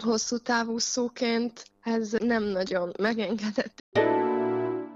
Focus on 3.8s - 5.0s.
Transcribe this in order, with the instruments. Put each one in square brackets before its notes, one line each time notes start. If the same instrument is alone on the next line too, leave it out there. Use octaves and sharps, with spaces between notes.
[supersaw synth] A#2 E4 [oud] D4 [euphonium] F#4 [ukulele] A4 B4 D#5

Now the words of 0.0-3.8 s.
hosszú távú szóként ez nem nagyon megengedett